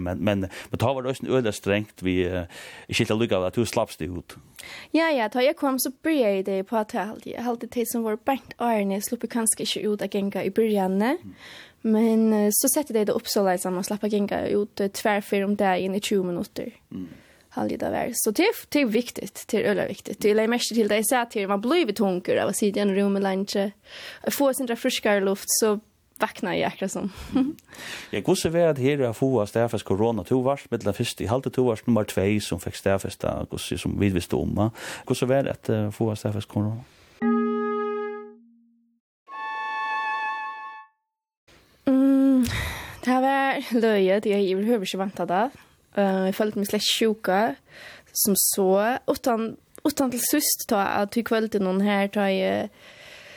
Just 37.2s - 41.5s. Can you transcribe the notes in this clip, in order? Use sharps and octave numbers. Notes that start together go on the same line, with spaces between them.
A#3 G#4
A5 C#6